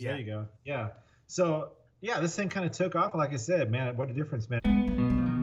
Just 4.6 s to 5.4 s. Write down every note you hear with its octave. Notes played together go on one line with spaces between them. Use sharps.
G#3 B3
G3
B2
G3
F3
D#3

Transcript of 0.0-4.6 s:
yeah. There you go. Yeah. So yeah, this thing kind of took off. Like I said, man, what a difference, man.